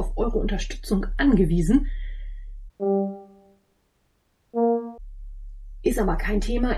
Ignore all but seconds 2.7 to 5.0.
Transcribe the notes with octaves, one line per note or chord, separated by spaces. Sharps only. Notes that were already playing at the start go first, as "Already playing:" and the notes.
G3
A#3